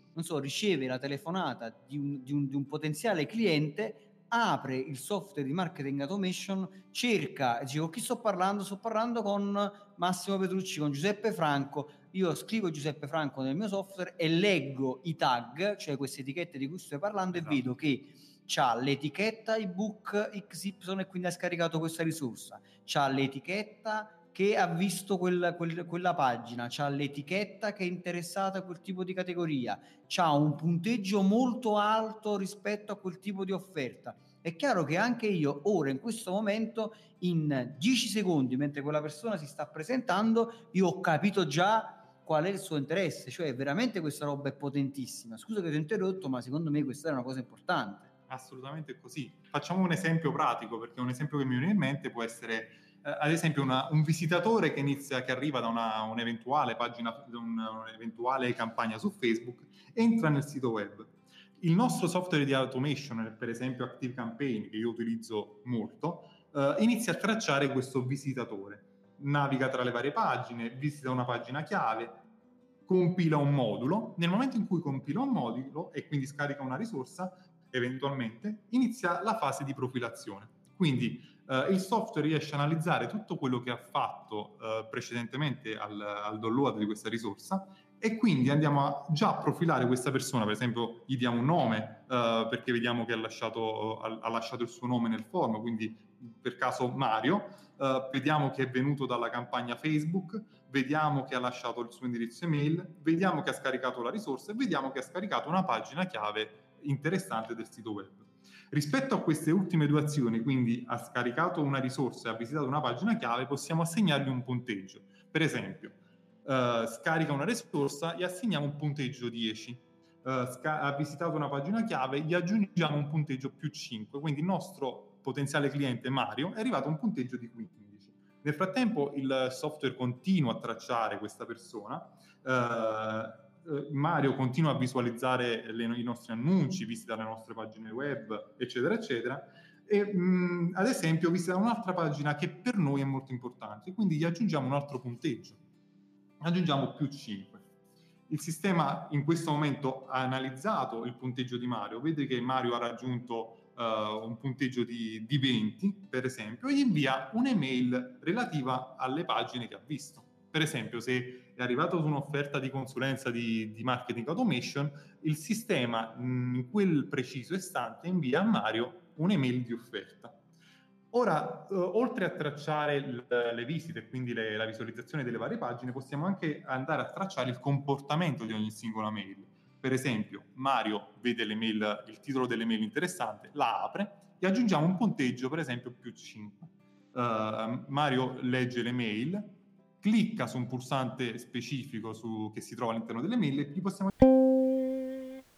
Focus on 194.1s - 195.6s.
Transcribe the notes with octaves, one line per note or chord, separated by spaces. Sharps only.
C4